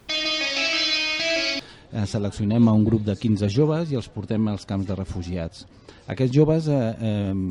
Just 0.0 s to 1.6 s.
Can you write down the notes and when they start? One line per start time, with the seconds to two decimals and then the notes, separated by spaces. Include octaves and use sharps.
0.09 D#4
0.25 D#4
0.41 C#4
0.56 E4
0.72 D#4
1.20 E4
1.36 C#4